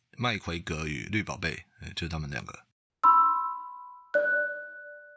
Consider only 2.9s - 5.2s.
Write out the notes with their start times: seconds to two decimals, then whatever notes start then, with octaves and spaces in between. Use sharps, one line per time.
3.04 B5 C6 E6
4.14 D5 F#6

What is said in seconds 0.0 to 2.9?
麦奎格与绿宝贝，就他们两个。